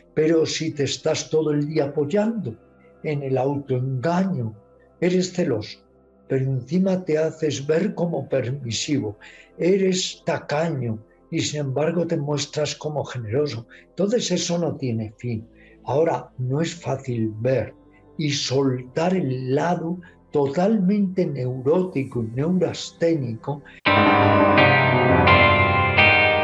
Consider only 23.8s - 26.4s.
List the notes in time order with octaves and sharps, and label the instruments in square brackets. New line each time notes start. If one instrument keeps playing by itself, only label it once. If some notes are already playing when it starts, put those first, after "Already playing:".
[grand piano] G2 [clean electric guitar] D#3 G3 C4
[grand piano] G#2
G2
G2
G#2
G2
G#2
[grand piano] C3 [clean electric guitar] F3 B3 D#4 G4
[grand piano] B2
G#2
F2
G2
[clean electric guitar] C3 G3 C4 F4
[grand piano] G#2 [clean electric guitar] D#3 B3 D#4 G4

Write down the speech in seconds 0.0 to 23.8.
Pero si te estás todo el día apoyando en el autoengaño, eres celoso, pero encima te haces ver como permisivo, eres tacaño y sin embargo te muestras como generoso. Entonces eso no tiene fin. Ahora, no es fácil ver y soltar el lado totalmente neurótico y neurasténico